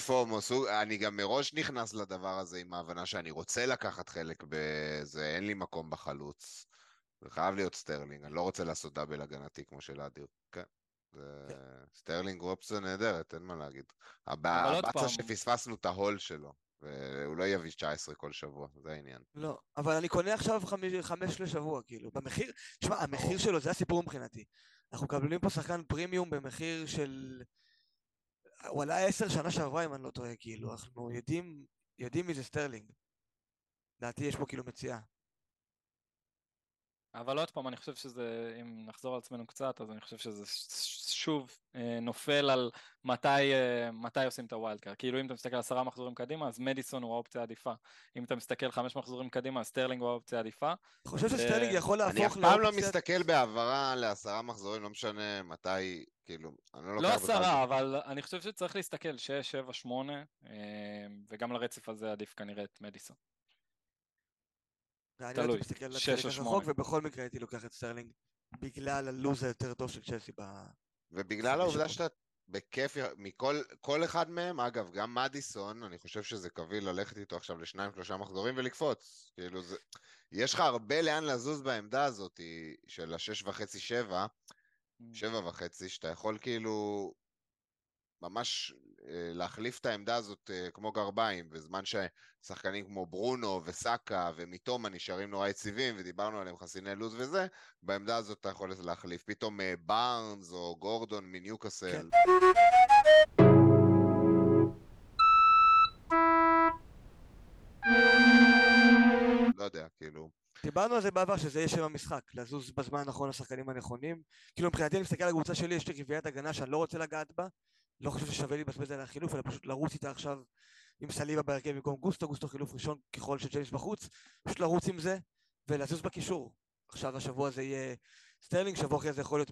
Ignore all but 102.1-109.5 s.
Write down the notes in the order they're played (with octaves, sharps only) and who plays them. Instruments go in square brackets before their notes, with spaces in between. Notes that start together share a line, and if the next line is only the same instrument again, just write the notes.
[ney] F5
F#4
F#4
F5
F#5
G#5
D#5
[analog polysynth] G#2 C3 F#3 E4 G#4
[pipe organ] E6
E4
[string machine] A#3 B3 [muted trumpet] G5